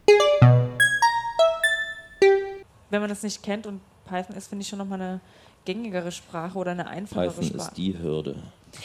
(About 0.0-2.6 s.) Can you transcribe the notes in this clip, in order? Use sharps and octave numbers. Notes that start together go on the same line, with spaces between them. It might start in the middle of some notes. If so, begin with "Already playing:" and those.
G#4
D5
B2
G#6
A#5
E5
A6
G4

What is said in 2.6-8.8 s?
Wenn man das nicht kennt und Python ist, finde ich schon nochmal eine gängigere Sprache oder eine einfachere Python Sprache. ist die Hürde.